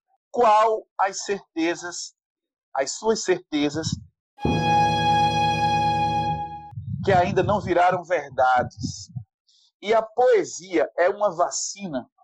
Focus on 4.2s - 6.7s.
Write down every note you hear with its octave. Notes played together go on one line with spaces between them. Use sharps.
D#2 A2 E3 G#5